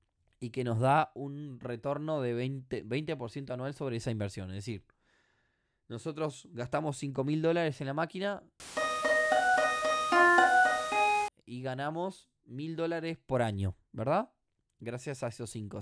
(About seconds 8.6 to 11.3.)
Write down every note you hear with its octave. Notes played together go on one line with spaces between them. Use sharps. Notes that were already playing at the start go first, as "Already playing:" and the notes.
D#5
D#5
F#5
D#5
D#5
F4
F#5
D#5
G#4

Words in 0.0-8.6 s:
y que nos da un retorno de 20%, 20 anual sobre esa inversión. Es decir, nosotros gastamos 5 mil dólares en la máquina